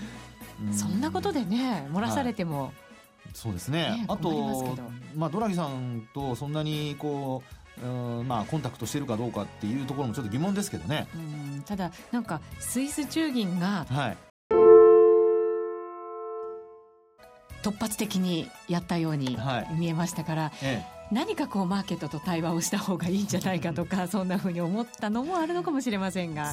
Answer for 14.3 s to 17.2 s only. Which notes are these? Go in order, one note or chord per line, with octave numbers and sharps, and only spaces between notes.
F4 A4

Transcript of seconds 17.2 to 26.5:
突発的にやったように見えましたから、はいええ何かこうマーケットと対話をした方がいいんじゃないかとかそんなふうに思ったのもあるのかもしれませんが。